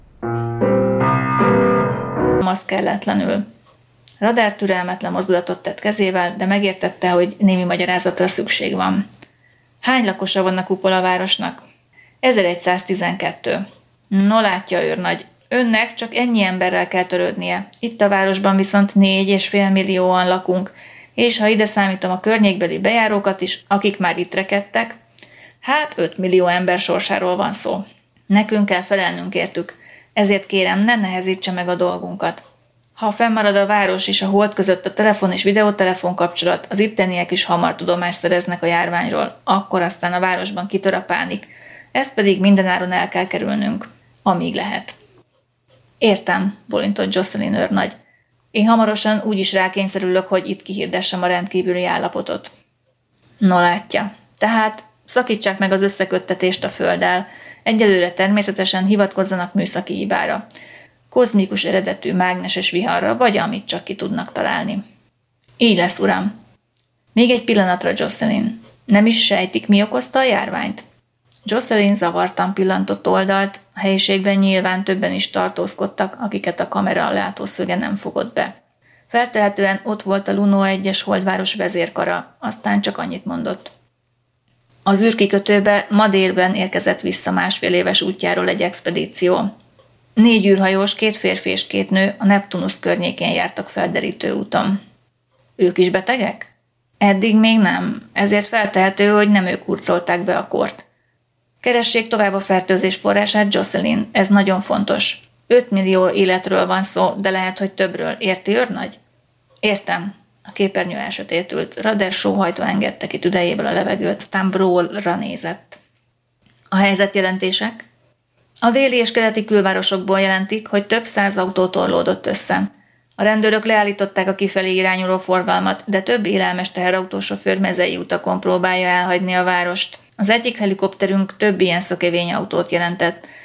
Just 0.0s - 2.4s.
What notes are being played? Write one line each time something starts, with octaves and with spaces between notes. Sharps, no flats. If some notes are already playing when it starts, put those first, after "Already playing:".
A#2
G3 C4
C2
C3 E3 G3 A#3
F1
D#2 D#3 F#3 B3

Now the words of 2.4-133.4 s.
maszk kelletlenül. Radár türelmetlen mozdulatot tett kezével, de megértette, hogy némi magyarázatra szükség van. Hány lakosa van a kupolavárosnak? 1112. No látja, őrnagy, önnek csak ennyi emberrel kell törődnie. Itt a városban viszont négy és fél millióan lakunk, és ha ide számítom a környékbeli bejárókat is, akik már itt rekedtek, hát 5 millió ember sorsáról van szó. Nekünk kell felelnünk értük, ezért kérem, ne nehezítse meg a dolgunkat. Ha fennmarad a város és a hold között a telefon és videótelefon kapcsolat, az itteniek is hamar tudomást szereznek a járványról, akkor aztán a városban kitör a pánik. Ezt pedig mindenáron el kell kerülnünk, amíg lehet. Értem, bolintott Jocelyn őrnagy. Én hamarosan úgy is rákényszerülök, hogy itt kihirdessem a rendkívüli állapotot. No látja. Tehát szakítsák meg az összeköttetést a földdel. Egyelőre természetesen hivatkozzanak műszaki hibára. Kozmikus eredetű mágneses viharra, vagy amit csak ki tudnak találni. Így lesz, uram. Még egy pillanatra, Jocelyn. Nem is sejtik, mi okozta a járványt? Jocelyn zavartan pillantott oldalt, a helyiségben nyilván többen is tartózkodtak, akiket a kamera látószöge nem fogott be. Feltehetően ott volt a Luno egyes holdváros vezérkara, aztán csak annyit mondott. Az űrkikötőbe ma délben érkezett vissza másfél éves útjáról egy expedíció. Négy űrhajós, két férfi és két nő a Neptunus környékén jártak felderítő úton. Ők is betegek? Eddig még nem, ezért feltehető, hogy nem ők hurcolták be a kort. Keressék tovább a fertőzés forrását, Jocelyn, ez nagyon fontos. 5 millió életről van szó, de lehet, hogy többről. Érti, őrnagy? Értem. A képernyő elsötétült. Rader sóhajtó engedte ki tüdejéből a levegőt, aztán Brawl-ra nézett. A helyzetjelentések? A déli és keleti külvárosokból jelentik, hogy több száz autó torlódott össze. A rendőrök leállították a kifelé irányuló forgalmat, de több élelmes teherautósofőr mezei utakon próbálja elhagyni a várost. Az egyik helikopterünk több ilyen szökevény autót jelentett.